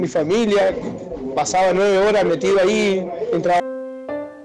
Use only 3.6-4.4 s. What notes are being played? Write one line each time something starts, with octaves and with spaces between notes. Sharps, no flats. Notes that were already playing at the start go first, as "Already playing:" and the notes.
Already playing: C4 C5
D4 D5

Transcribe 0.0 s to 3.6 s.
mi familia. Pasaba nueve horas metido ahí, entraba